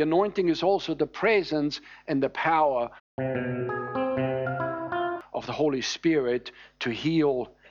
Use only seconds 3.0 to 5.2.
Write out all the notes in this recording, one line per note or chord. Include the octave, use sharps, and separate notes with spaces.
C3
B2
G#4
C4
C3
F5
E4
F4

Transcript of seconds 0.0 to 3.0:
anointing is also the presence and the power